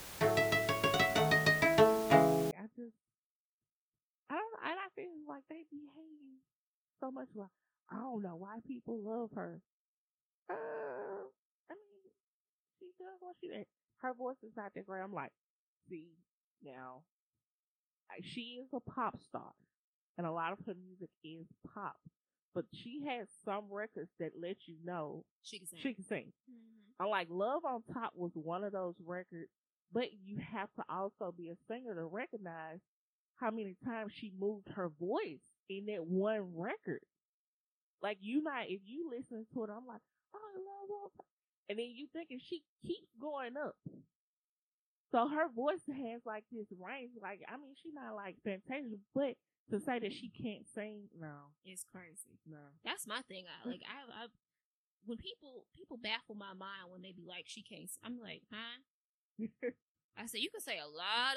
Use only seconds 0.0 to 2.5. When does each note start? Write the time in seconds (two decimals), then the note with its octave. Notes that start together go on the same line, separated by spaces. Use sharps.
0.21 A2 F#3 A3
0.37 E5
0.52 E5
0.69 C#5
0.84 C#5
0.94 F#5
0.99 E5
1.15 D#3 A3 F#5
1.31 D#5
1.46 D#5
1.62 E4
1.78 A3
2.10 C#3 E3 G#3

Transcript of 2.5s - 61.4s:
I just, I don't. And I feel like they behave so much. Like I don't know why people love her. Uh, I mean, she does what she did. Her voice is not that great. I'm like, see now, she is a pop star, and a lot of her music is pop. But she has some records that let you know she can sing. she can sing. Mhm. I'm like Love on Top was one of those records, but you have to also be a singer to recognize how many times she moved her voice in that one record. Like you not if you listen to it, I'm like, oh Love on and then you thinking she keeps going up. So her voice has like this range. Like I mean, she's not like Fantasia, but to say that she can't sing, no, It's crazy. no. That's my thing. I like I, I when people people baffle my mind when they be like she can't. I'm like, huh? I said you can say a lot